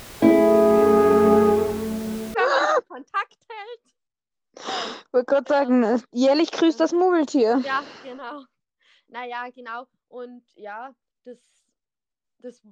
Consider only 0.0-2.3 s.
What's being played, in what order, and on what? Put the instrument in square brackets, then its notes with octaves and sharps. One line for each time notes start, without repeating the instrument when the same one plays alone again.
[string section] F#2 A3 [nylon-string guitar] E4 [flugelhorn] G#4